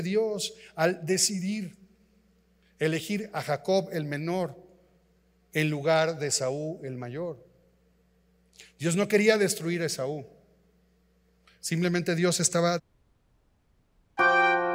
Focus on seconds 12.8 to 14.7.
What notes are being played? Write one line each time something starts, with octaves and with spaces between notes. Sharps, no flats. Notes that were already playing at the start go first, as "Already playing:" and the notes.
F3 F#4 G5 D6